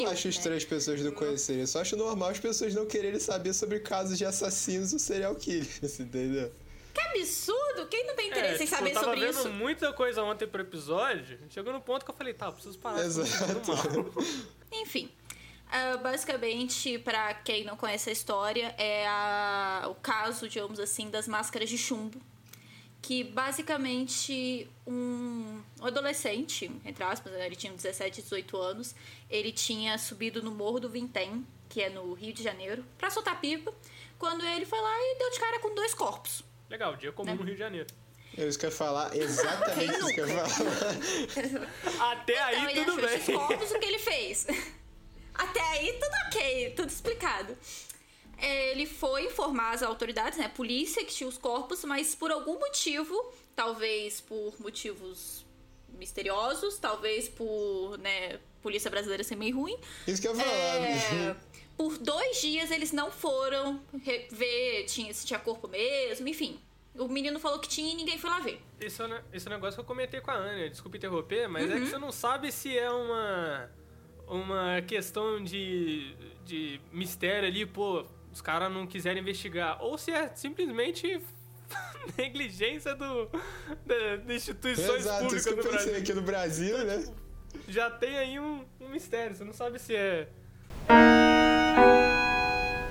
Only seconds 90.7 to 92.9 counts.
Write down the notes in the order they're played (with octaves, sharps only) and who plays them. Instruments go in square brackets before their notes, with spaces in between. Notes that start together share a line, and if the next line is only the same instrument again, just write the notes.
[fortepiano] A#3 [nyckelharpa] D#4 F#5
[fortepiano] B3 G4 [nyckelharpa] G#5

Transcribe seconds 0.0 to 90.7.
eu não acho né? estranho as pessoas não conhecerem, eu só acho normal as pessoas não quererem saber sobre casos de assassinos ou serial killers, entendeu? Que absurdo! Quem não tem interesse em tipo, saber eu tava sobre vendo isso? muita coisa ontem pro episódio, chegou no ponto que eu falei, tá, eu preciso parar isso Exato. mal. Enfim. Ah, basicamente, pra quem não conhece a história, é a- o caso, digamos assim, das máscaras de chumbo. Que basicamente um, um adolescente, entre aspas, né, ele tinha 17, 18 anos, ele tinha subido no Morro do Vintém, que é no Rio de Janeiro, pra soltar pipa, quando ele foi lá e deu de cara com dois corpos. Legal, dia comum Né? no Rio de Janeiro. É isso que eu ia falar, exatamente isso que eu ia falar. Até Então, aí ele tudo achou esses bem. corpos, o que ele fez? Até aí, tudo ok, tudo explicado. É, Ele foi informar as autoridades, né, a polícia, que tinha os corpos, mas por algum motivo, talvez por motivos misteriosos, talvez por, né, polícia brasileira ser meio ruim, Isso que eu ia falar. é, por dois dias eles não foram ver tinha, se tinha corpo mesmo, enfim. O menino falou que tinha e ninguém foi lá ver. Esse é, esse é negócio que eu comentei com a Ania, desculpa interromper, mas Uhum. é que você não sabe se é uma, uma questão de, de mistério ali, pô, os caras não quiserem investigar, ou se é simplesmente negligência do, da, das instituições Exato, isso públicas que eu do pensei Brasil. aqui no Brasil, né? Já tem aí um, um mistério, você não sabe se é,